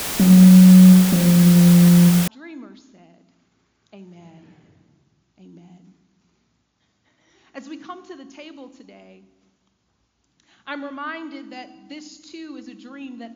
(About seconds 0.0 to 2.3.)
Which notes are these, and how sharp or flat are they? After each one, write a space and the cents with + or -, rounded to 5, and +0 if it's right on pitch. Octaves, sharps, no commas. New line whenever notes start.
F#3 -5
F3 +0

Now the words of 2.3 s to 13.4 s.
dreamers said, Amen. Amen. As we come to the table today, I'm reminded that this too is a dream that